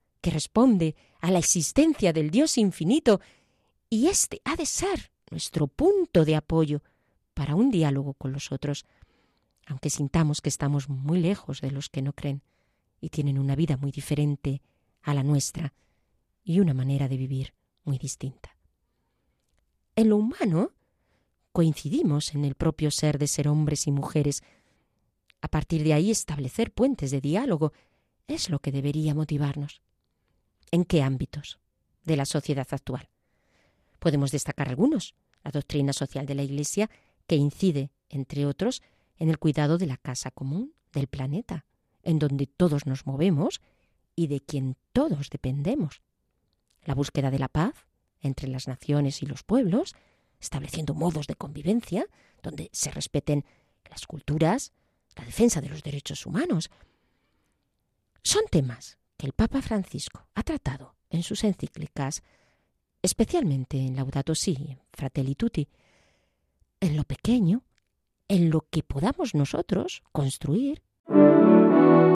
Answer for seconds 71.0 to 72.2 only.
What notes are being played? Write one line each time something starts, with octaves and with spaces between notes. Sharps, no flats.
D3 G3 D4 E4
F#3 A3 D4
E3 B3 D4 F#4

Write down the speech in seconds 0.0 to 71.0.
que responde a la existencia del Dios infinito. Y este ha de ser nuestro punto de apoyo para un diálogo con los otros, aunque sintamos que estamos muy lejos de los que no creen y tienen una vida muy diferente a la nuestra y una manera de vivir muy distinta. En lo humano coincidimos en el propio ser de ser hombres y mujeres. A partir de ahí establecer puentes de diálogo es lo que debería motivarnos. ¿En qué ámbitos de la sociedad actual? Podemos destacar algunos. La doctrina social de la Iglesia, que incide, entre otros, en el cuidado de la casa común, del planeta, en donde todos nos movemos y de quien todos dependemos. La búsqueda de la paz entre las naciones y los pueblos, estableciendo modos de convivencia donde se respeten las culturas, la defensa de los derechos humanos. Son temas que el Papa Francisco ha tratado en sus encíclicas, especialmente en Laudato Si, Fratelli Tutti, en lo pequeño, en lo que podamos nosotros construir